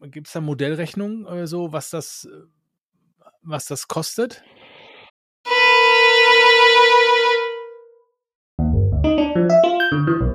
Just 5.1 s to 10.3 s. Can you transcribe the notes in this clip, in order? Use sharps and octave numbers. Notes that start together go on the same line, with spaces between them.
A#4 B4
D#2
G1
D2
D#4
D4
F3
E5
F4
G6
D3
E3
B1